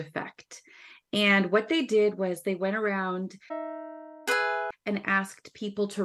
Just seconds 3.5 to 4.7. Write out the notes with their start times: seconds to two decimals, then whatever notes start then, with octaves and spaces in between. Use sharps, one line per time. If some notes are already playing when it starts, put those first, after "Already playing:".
Already playing: D#4 E5
4.27 G#4 B4 E5 G#5